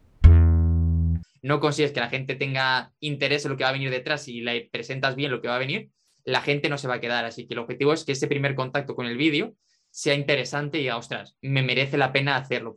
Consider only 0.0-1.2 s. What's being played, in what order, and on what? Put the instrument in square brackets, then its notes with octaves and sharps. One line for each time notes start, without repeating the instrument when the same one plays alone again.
[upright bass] E2